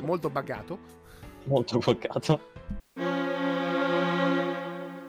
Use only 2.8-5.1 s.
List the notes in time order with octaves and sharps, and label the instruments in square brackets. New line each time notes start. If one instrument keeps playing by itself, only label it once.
[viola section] F3 C#4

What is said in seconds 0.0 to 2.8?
Molto buggato. Molto buggato.